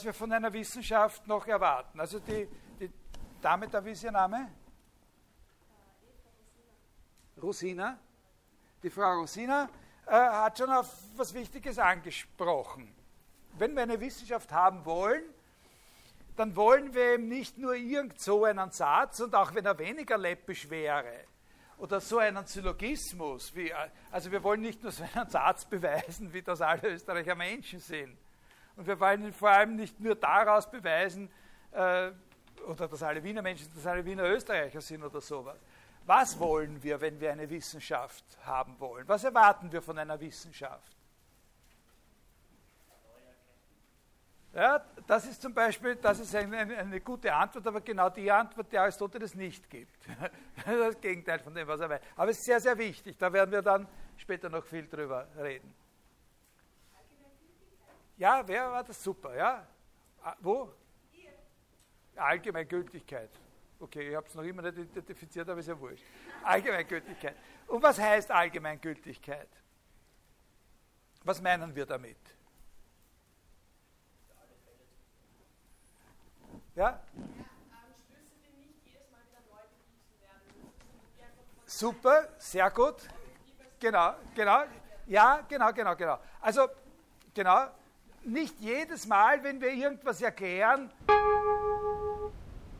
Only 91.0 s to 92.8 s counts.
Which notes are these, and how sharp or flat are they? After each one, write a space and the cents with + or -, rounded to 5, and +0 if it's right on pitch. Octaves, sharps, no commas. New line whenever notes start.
G#4 +20 G#5 +0 D6 +0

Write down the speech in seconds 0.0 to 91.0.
wir von einer Wissenschaft noch erwarten. Also die, die Dame, da wie ist Ihr Name? Rosina. Die Frau Rosina äh, hat schon auf was Wichtiges angesprochen. Wenn wir eine Wissenschaft haben wollen, dann wollen wir eben nicht nur irgend so einen Satz und auch wenn er weniger läppisch wäre oder so einen Syllogismus, wie, also wir wollen nicht nur so einen Satz beweisen, wie das alle Österreicher Menschen sind. Und wir wollen vor allem nicht nur daraus beweisen, äh, oder dass alle Wiener Menschen, dass alle Wiener Österreicher sind oder sowas. Was wollen wir, wenn wir eine Wissenschaft haben wollen? Was erwarten wir von einer Wissenschaft? Ja, das ist zum Beispiel, das ist eine, eine, gute Antwort, aber genau die Antwort, die Aristoteles nicht gibt. Das Gegenteil von dem, was er weiß. Aber es ist sehr, sehr wichtig. Da werden wir dann später noch viel drüber reden. Ja, wer war das? Super, ja? Ah, wo? Allgemeingültigkeit. Okay, ich habe es noch immer nicht identifiziert, aber ist ja wurscht. Allgemeingültigkeit. Und was heißt Allgemeingültigkeit? Was meinen wir damit? Ja? Super, sehr gut. Genau, genau. Ja, genau, genau, genau. Also, genau, nicht jedes Mal, wenn wir irgendwas erklären,